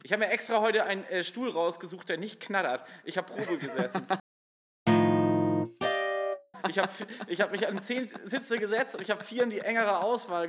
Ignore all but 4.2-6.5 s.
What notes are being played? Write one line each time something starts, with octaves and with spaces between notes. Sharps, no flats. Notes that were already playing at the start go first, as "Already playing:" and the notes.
A2 D#3 F3 D#4
G4 D5 D#5 F5